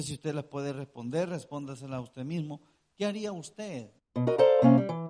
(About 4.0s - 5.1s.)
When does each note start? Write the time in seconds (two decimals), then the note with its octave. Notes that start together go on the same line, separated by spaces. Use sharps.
4.16 B2
4.27 F#4 A#4 D#5
4.38 A4 C5 D5 F5 A#5
4.62 C3 A#3 C#4 F5
4.78 G3
4.89 E3